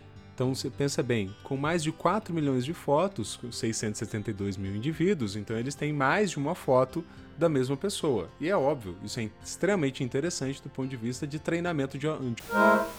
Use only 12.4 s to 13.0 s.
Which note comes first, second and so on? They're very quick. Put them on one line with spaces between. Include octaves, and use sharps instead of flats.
A#4 G#3 C5 E4 A3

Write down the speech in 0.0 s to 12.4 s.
Então você pensa bem, com mais de 4 milhões de fotos, 672 mil indivíduos, então eles têm mais de uma foto da mesma pessoa. E é óbvio, isso é extremamente interessante do ponto de vista de treinamento de, de